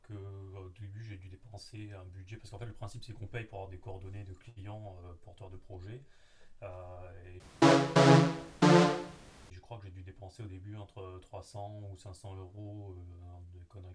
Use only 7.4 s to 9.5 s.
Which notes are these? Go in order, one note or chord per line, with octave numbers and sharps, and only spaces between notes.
C#3 E3
C#3 E3
D3 F3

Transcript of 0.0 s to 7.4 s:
que au début j'ai dû dépenser un budget parce qu'en fait le principe c'est qu'on paye pour avoir des coordonnées de clients porteurs de projets et